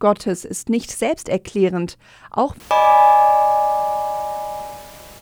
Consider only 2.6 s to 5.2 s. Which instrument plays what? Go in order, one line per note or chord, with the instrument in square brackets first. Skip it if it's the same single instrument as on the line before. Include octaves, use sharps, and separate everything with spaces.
[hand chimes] D5 D#5 G#5 B5 D6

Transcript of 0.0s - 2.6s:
Gottes ist nicht selbsterklärend, auch